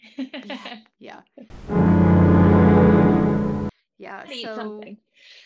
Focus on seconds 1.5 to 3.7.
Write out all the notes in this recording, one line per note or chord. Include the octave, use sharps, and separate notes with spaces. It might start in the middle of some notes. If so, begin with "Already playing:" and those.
F#2 D3 E3 F3 G#3 B3